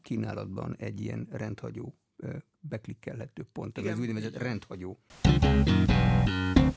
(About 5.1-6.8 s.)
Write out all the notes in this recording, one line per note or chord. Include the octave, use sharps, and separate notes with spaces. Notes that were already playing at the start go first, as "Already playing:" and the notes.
C2 D3 F3
C#2 C3 G#3
F#2 A#2 D#3
E1 B1 G2 B2
F#2
F1 D2 C4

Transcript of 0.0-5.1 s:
kínálatban egy ilyen rendhagyó beklikkelhető pont, Igen. az úgynevezett rendhagyó